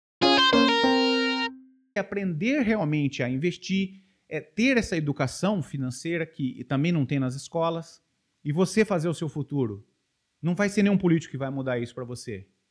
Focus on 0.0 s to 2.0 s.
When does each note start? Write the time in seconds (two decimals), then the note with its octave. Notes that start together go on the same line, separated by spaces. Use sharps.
0.22 C#4 F4 G#4
0.38 C5
0.53 A#3 C#4 C5
0.68 A#4
0.83 C4